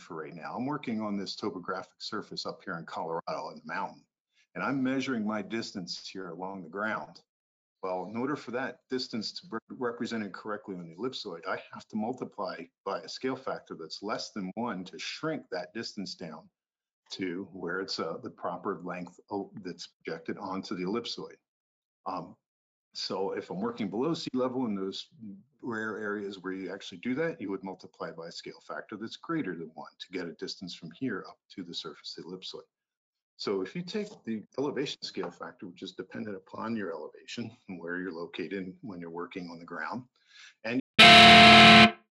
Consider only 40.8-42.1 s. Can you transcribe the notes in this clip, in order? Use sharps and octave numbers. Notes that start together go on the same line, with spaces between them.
A3 F4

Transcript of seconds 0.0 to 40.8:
for right now, I'm working on this topographic surface up here in Colorado in the mountain, and I'm measuring my distance here along the ground. Well, in order for that distance to be represented correctly on the ellipsoid, I have to multiply by a scale factor that's less than one to shrink that distance down to where it's uh, the proper length that's projected onto the ellipsoid. Um, so if I'm working below sea level in those rare areas where you actually do that, you would multiply by a scale factor that's greater than one to get a distance from here up to the surface the ellipsoid. So if you take the elevation scale factor, which is dependent upon your elevation and where you're located when you're working on the ground, and